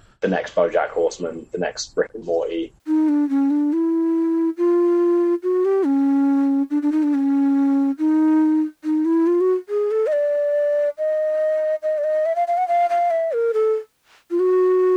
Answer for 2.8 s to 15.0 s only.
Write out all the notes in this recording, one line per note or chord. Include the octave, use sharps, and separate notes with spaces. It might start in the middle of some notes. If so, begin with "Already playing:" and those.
D#4
D4
C#4
D4
E4
F4
F#4
G4
C#4
D4
D4
D#4
D4
C#4
D#4
D#4
E4
F4
F#4
G#4
A4
D#5
D5
D#5
D#5
D5
D#5
E5
F5
F5
F#5
F5
F5
E5
A#4
A4
F4
F#4